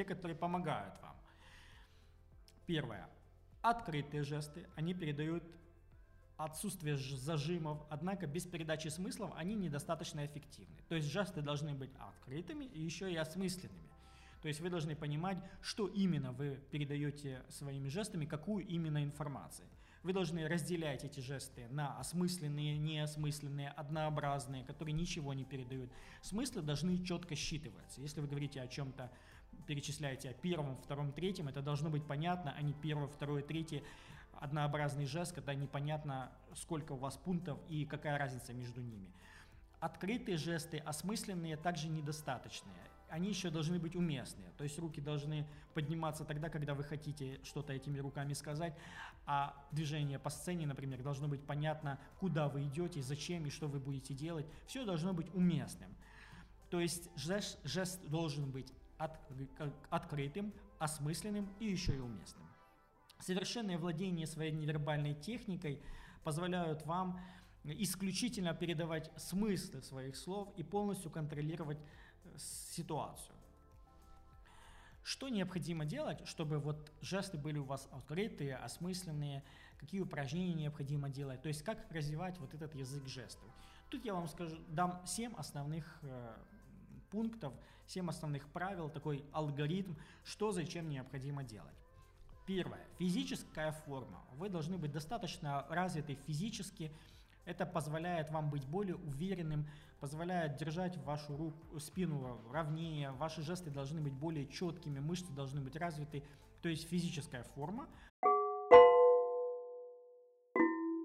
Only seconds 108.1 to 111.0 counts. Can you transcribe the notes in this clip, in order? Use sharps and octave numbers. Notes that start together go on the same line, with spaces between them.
G#4 F#5
F#4 B4 F5 A5 C6
E4 F#4